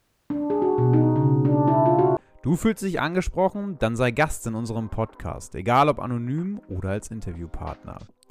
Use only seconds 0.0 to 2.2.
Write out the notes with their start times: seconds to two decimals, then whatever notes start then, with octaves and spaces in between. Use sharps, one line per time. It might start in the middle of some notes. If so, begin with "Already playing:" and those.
0.30 D4
0.50 G#4
0.62 F#4
0.78 B2
0.93 D#4
1.16 C#3
1.45 D4
1.68 E4
1.86 F4
1.99 F#4